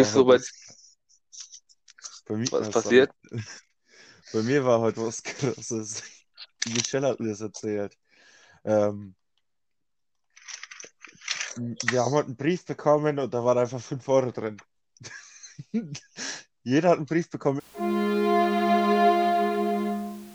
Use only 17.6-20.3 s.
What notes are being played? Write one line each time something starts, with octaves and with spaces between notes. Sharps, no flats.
G#3 F4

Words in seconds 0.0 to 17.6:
so bei bei mir, was äh, passiert? Bei mir war heute was Krasses. Michelle hat mir das erzählt. Ähm, wir haben heute einen Brief bekommen und da waren einfach 5 Euro drin. Jeder hat einen Brief bekommen,